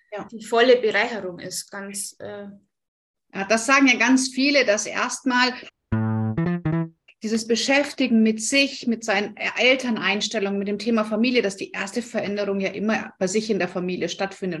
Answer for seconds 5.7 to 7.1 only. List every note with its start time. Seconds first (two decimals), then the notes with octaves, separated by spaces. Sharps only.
5.92 A2
6.38 E3
6.46 F3
6.65 D#3
6.72 E3